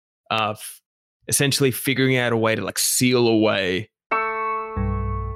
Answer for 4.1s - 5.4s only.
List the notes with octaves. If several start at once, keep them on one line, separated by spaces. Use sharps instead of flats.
A3 C#6 E6
B1 G2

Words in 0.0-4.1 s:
uh f- essentially figuring out a way to like seal away